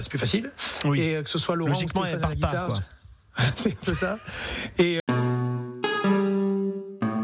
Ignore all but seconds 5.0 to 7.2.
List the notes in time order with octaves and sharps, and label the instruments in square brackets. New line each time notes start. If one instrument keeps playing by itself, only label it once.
[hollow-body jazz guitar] B2
G#4
G3
A2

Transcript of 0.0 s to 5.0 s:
c'est plus facile. Oui. Et euh, que ce soit Laurent Logiquement, ou elle Stéphane à la part pas, guitare. c'est un peu ça. Et